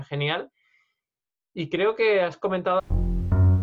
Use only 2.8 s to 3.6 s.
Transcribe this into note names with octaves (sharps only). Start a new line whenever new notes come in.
F1
F#2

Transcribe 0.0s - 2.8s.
genial. Y creo que has comentado